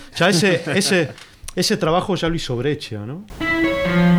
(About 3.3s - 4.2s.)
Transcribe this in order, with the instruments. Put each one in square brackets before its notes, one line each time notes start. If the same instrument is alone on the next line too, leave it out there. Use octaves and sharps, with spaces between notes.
[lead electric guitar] E4
C#5
F3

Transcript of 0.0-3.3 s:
Ya ese, ese, ese trabajo ya lo hizo Breccia, ¿no?